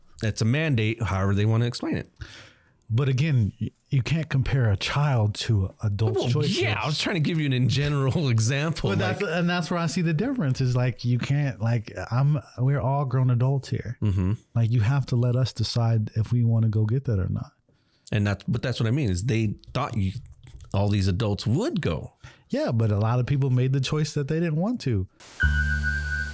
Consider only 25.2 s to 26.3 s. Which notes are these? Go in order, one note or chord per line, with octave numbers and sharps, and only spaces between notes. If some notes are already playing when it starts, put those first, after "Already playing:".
D2 F#6 G6